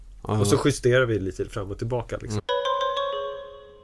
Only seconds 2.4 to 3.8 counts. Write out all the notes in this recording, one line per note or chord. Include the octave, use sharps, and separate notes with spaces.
B4 C#5 B5
C5 C6
C5 C#5 C6
C#5 C#6
G#4